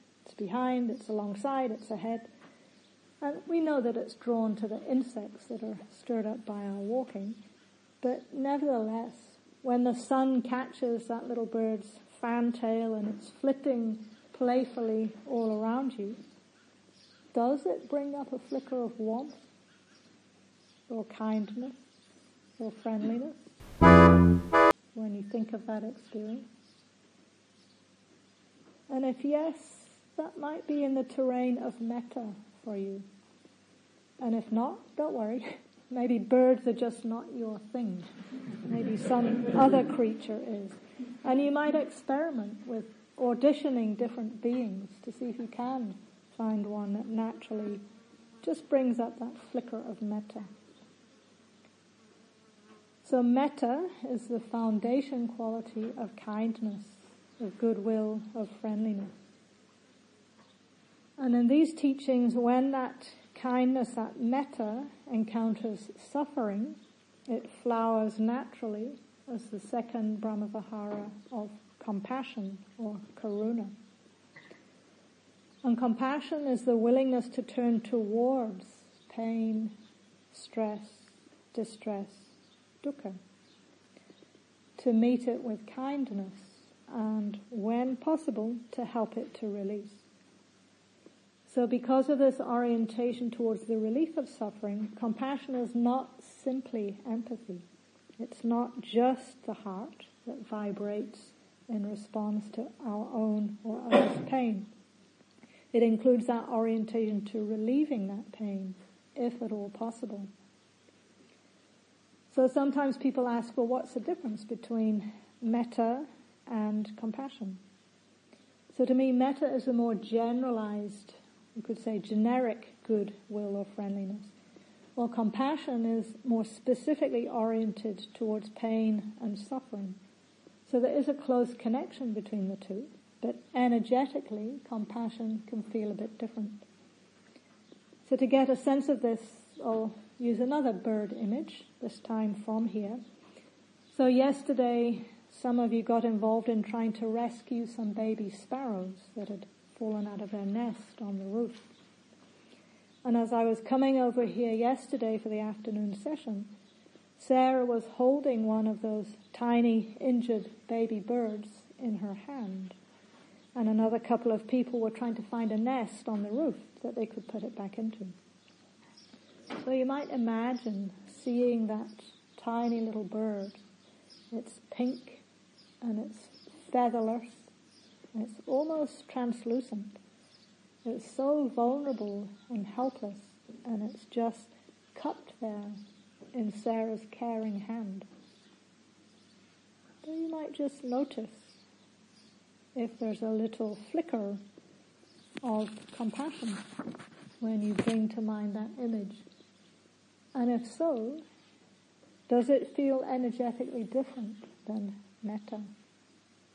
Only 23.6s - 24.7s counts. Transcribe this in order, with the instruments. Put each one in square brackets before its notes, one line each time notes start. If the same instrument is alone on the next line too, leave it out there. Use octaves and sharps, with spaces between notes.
[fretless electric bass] F2 [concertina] E4 G#4 B4 D5
[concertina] E4 G#4 B4 D5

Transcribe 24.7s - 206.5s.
when you think of that experience? And if yes, that might be in the terrain of metta for you. And if not, don't worry. Maybe birds are just not your thing. Maybe some other creature is. And you might experiment with auditioning different beings to see if you can find one that naturally just brings up that flicker of metta. So metta is the foundation quality of kindness, of goodwill, of friendliness. And in these teachings, when that kindness, that metta, encounters suffering, it flowers naturally as the second Brahmavihara of compassion or karuna. And compassion is the willingness to turn towards pain, stress, distress, dukkha. To meet it with kindness and when possible to help it to release. So because of this orientation towards the relief of suffering, compassion is not simply empathy. It's not just the heart that vibrates in response to our own or others' pain. It includes that orientation to relieving that pain, if at all possible. So sometimes people ask, well, what's the difference between metta and compassion? So to me, metta is a more generalized you could say generic goodwill or friendliness. While compassion is more specifically oriented towards pain and suffering. So there is a close connection between the two, but energetically compassion can feel a bit different. So to get a sense of this, I'll use another bird image, this time from here. So yesterday, some of you got involved in trying to rescue some baby sparrows that had fallen out of their nest on the roof. And as I was coming over here yesterday for the afternoon session, Sarah was holding one of those tiny injured baby birds in her hand. And another couple of people were trying to find a nest on the roof that they could put it back into. So you might imagine seeing that tiny little bird. It's pink and it's featherless it's almost translucent. It's so vulnerable and helpless and it's just cupped there in Sarah's caring hand. But you might just notice if there's a little flicker of compassion when you bring to mind that image. And if so, does it feel energetically different than metta?